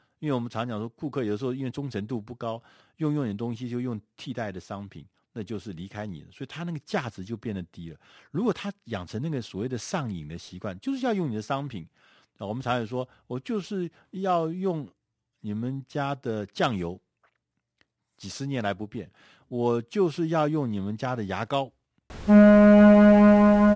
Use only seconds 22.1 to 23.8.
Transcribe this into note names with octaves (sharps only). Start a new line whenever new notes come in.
G#3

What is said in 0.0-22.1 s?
因为我们常讲说，顾客有时候因为忠诚度不高，用用点东西就用替代的商品。”那就是离开你了，所以他那个价值就变得低了。如果他养成那个所谓的上瘾的习惯，就是要用你的商品，啊，我们常常说，我就是要用你们家的酱油，几十年来不变；我就是要用你们家的牙膏，